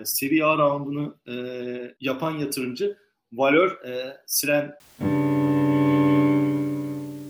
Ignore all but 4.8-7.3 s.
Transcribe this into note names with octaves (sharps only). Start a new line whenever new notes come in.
G2 C#3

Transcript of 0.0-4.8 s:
Serie A roundunu e, yapan yatırımcı Valor e, Siren